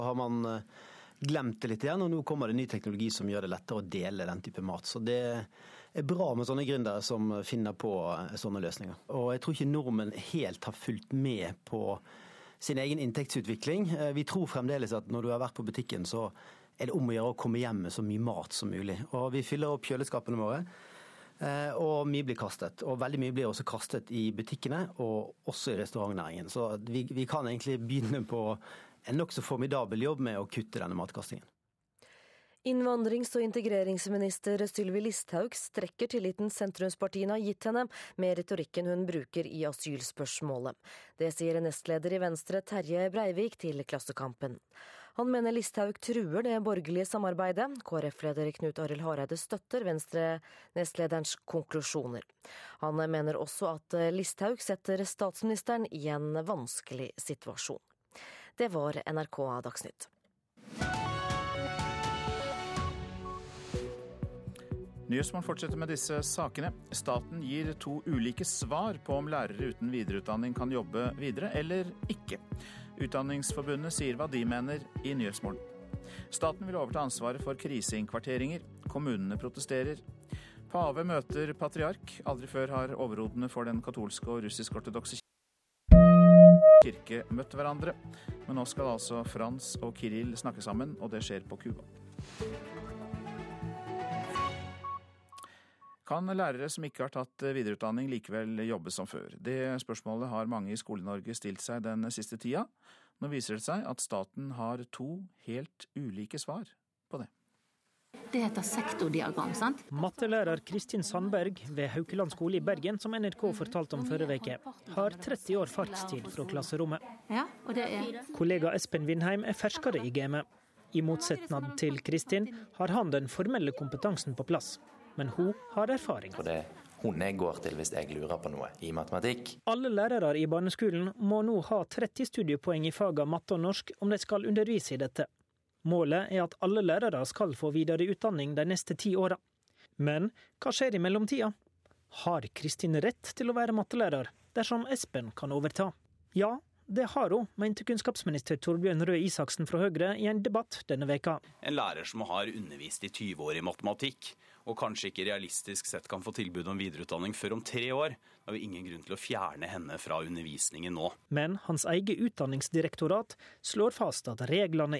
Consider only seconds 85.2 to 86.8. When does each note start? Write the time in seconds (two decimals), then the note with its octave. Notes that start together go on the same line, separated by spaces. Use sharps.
85.91 F3 D#5
86.61 D#5